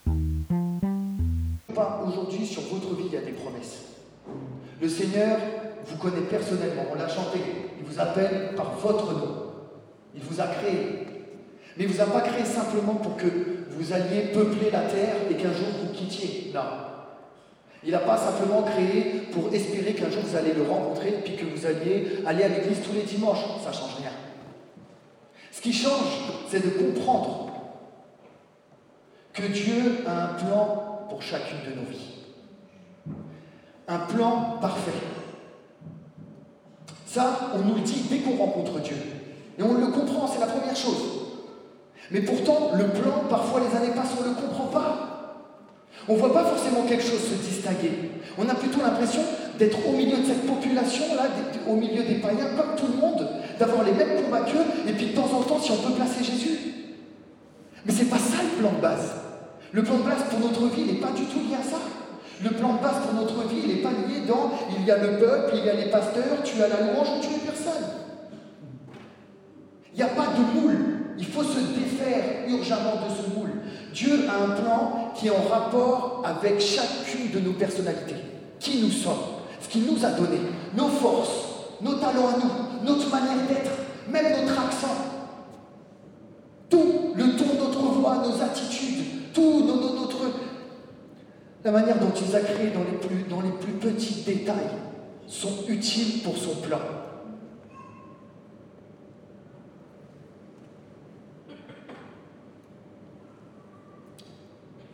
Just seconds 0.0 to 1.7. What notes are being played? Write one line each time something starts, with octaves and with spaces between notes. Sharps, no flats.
D#2
F3
G3
E2